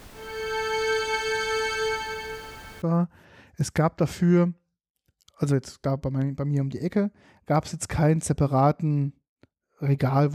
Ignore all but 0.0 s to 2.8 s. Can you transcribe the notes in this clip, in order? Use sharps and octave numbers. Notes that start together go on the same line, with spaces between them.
A4 G6 C#7